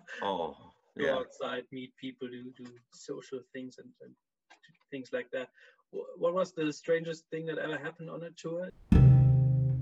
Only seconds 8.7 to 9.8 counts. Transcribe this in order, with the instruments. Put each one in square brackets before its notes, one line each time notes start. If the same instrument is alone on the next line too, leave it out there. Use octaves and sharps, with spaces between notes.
[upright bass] D#2 C3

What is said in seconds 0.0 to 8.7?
oh, go yeah. outside, meet people, do do social things and, and things like that. What was the strangest thing that ever happened on a tour?